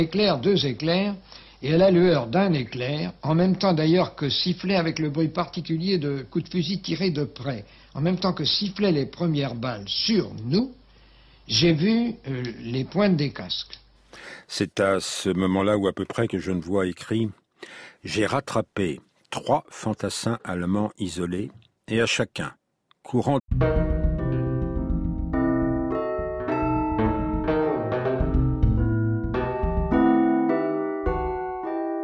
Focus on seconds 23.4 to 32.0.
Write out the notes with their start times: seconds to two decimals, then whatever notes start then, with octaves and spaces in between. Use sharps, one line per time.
23.51 C3
23.61 D#3 D#4 F#4 B4 D#5
23.76 E3
23.90 D#3
24.03 D#3
24.18 C3 C4 E4 G4 C5
24.32 B2
24.46 C3
24.62 E3
24.75 D#3 A3 C4 D#4
24.90 E3
25.04 E3
25.18 E3
25.32 C3 C4 E4 A4 D#5
25.47 B2
25.62 C3
25.75 D#3
25.91 F#4 A4 D#5
26.18 D#3
26.40 B2
26.48 C3 D#4 A4 E5 A5
26.62 B2
26.76 E2
26.91 F#2
26.98 A2
27.05 G2 D#4 A4 D#5 A5
27.19 D#3
27.33 E3
27.44 C3
27.48 D#3
27.62 F#4 A4 C5 D#5 G5
27.78 A2
27.92 B2
28.05 C3
28.19 D#3 C4 D#4 A4
28.34 C3
28.62 A2
28.77 B3 E4 B4
29.24 A2
29.34 B2 G4 D#5 A5
29.63 E3
29.77 D#3
29.91 A3 C4 E4 B4 F#5
30.48 D#4 G4 B4 E5
31.06 D#3 F#4 B4 F#5 A5
31.63 E4 G4 D#5 G5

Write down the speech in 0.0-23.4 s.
éclair, deux éclairs, et à la lueur d'un éclair, en même temps d'ailleurs que sifflait avec le bruit particulier de coups de fusil tirés de près, en même temps que sifflaient les premières balles sur nous, j'ai vu euh, les pointes des casques. C'est à ce moment-là où à peu près que je ne vois écrit J'ai rattrapé trois fantassins allemands isolés, et à chacun, courant